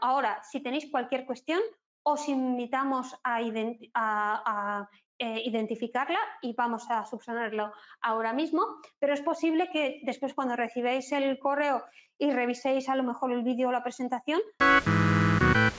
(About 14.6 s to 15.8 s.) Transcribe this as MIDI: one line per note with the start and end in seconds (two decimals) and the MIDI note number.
14.61 14.79 61
14.61 14.79 64
14.61 14.79 71
14.61 14.79 73
14.61 14.79 78
14.86 15.38 44
14.86 15.38 52
15.41 15.53 39
15.41 15.53 47
15.41 15.53 54
15.55 15.68 45
15.55 15.68 71
15.55 15.68 79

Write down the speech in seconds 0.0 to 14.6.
ahora si tenéis cualquier cuestión, os invitamos a, eh, identificarla y vamos a subsanarlo ahora mismo, pero es posible que después cuando recibáis el correo y reviséis a lo mejor el vídeo o la presentación,